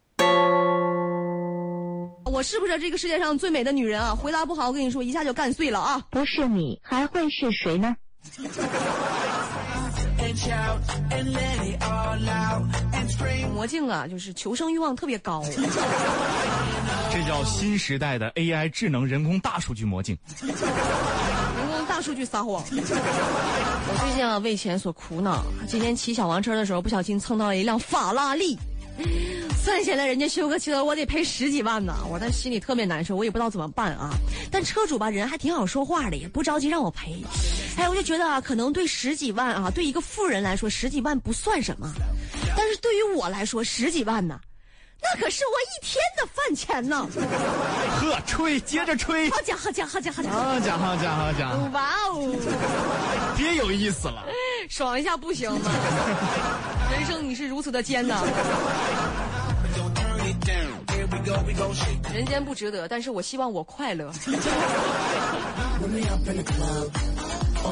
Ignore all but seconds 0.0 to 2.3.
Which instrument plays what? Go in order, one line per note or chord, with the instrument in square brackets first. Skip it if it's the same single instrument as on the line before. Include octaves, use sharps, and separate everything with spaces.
[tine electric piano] F3 A5 B6 [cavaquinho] C#5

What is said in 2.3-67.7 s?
我是不是这个世界上最美的女人啊？回答不好，我跟你说，一下就干碎了啊！不是你，还会是谁呢.魔镜啊，就是求生欲望特别高，这叫新时代的 AI 智能人工大数据魔镜。人工大数据撒谎。我最近啊为钱所苦恼，今天骑小黄车的时候不小心蹭到了一辆法拉利，算下来人家修个车我得赔十几万呢，我但心里特别难受，我也不知道怎么办啊。但车主吧人还挺好说话的，也不着急让我赔。哎，我就觉得啊，可能对十几万啊，对一个富人来说十几万不算什么，但是对于我来说十几万呢，那可是我一天的饭钱呢。呵，吹，接着吹。好家伙，家伙，家伙，家伙！好家伙，家伙，家伙，哇哦！别有意思了。爽一下不行吗？人生你是如此的艰难.人间不值得，但是我希望我快乐。